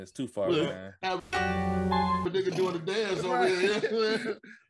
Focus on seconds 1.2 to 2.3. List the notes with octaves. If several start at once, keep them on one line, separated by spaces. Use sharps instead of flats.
F2 F#3 F#4 G4 D5
G#5 A5 C6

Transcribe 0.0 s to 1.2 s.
it's too far, Look, man. have